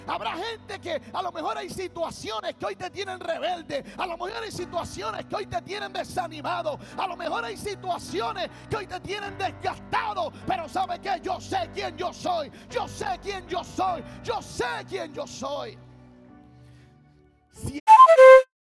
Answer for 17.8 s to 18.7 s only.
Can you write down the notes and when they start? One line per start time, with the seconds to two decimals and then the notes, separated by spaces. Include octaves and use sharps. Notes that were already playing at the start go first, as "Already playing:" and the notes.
17.88 A5
17.98 C6
18.08 E5
18.17 C5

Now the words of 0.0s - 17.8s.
habrá gente que a lo mejor hay situaciones que hoy te tienen rebelde a lo mejor hay situaciones que hoy te tienen desanimado. A lo mejor hay situaciones que hoy te tienen desgastado. Pero ¿sabe que Yo sé quién yo soy. Yo sé quién yo soy. Yo sé quién yo soy. Si